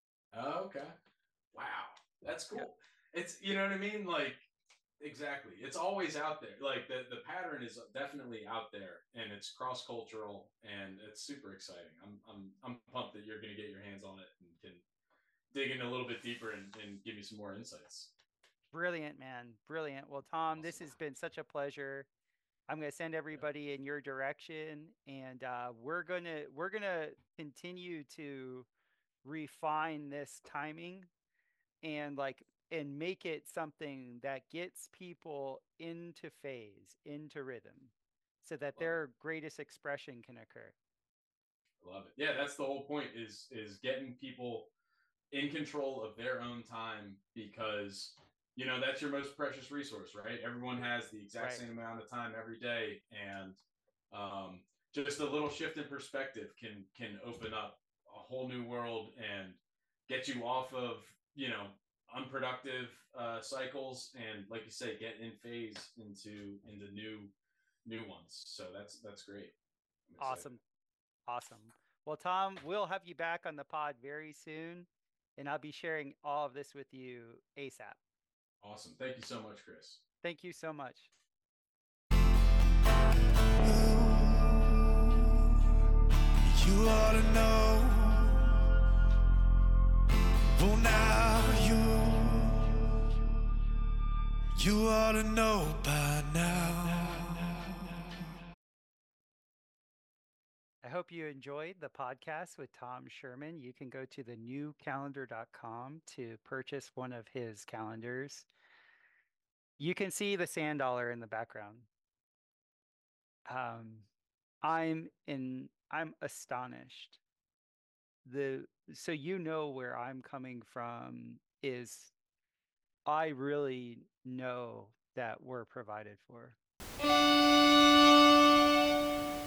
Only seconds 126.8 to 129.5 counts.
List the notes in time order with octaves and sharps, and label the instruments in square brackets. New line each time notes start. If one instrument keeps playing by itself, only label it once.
[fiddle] D4 F#5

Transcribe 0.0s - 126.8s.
Oh, okay. Wow. That's Yeah. cool. It's you know what I mean? Like exactly. It's always out there. Like the, the pattern is definitely out there and it's cross cultural and it's super exciting. I'm I'm I'm pumped that you're gonna get your hands on it and can dig in a little bit deeper and, and give me some more insights. Brilliant, man. Brilliant. Well, Tom, this has been such a pleasure. I'm going to send everybody in your direction and uh, we're going to we're going to continue to refine this timing and like and make it something that gets people into phase, into rhythm so that Love it. their greatest expression can occur. I love it. Yeah, that's the whole point is is getting people in control of their own time because you know that's your most precious resource, right? Everyone has the exact Right. same amount of time every day, and um, just a little shift in perspective can can open up a whole new world and get you off of you know unproductive uh, cycles and like you say get in phase into into new new ones so that's that's great Awesome. Awesome. Well, Tom, we'll have you back on the pod very soon and I'll be sharing all of this with you ASAP. Awesome. Thank you so much, Chris. Thank you so much. You ought to know. Well, now you, you ought to know by now. I hope you enjoyed the podcast with Tom Sherman. You can go to the newcalendar.com to purchase one of his calendars. You can see the sand dollar in the background. Um, I'm in I'm astonished. The so you know where I'm coming from is I really know that we're provided for.